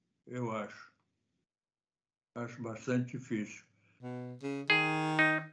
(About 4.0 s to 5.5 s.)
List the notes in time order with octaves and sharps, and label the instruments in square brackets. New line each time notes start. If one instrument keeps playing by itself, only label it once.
[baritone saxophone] B2
C#3
[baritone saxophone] D#3 [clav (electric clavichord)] G#4
[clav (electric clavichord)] D#4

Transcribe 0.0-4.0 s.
eu acho. Acho bastante difícil.